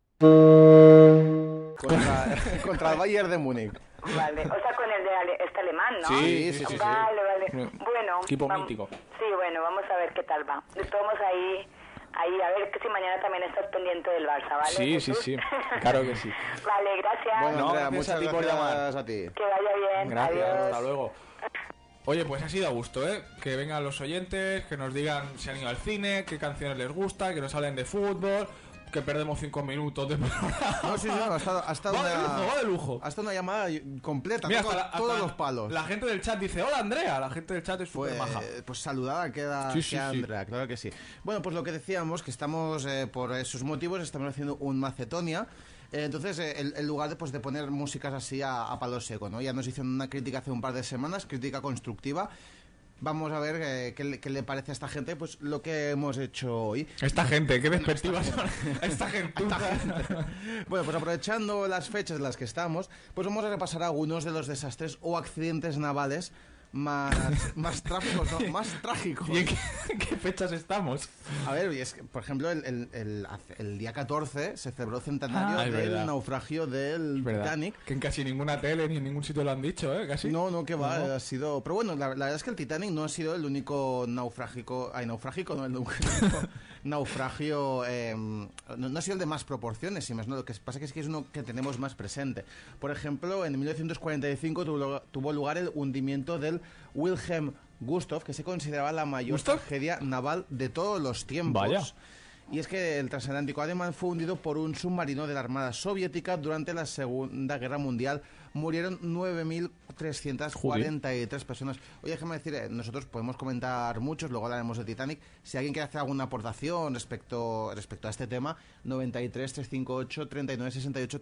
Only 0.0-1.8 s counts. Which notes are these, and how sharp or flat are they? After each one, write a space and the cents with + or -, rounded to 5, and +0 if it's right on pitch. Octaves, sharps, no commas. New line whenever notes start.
D#3 +20